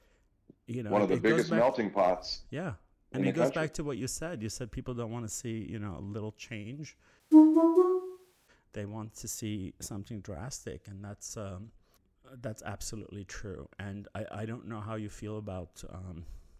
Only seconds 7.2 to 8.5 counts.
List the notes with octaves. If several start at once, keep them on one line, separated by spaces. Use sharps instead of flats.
D#4
E4
F#4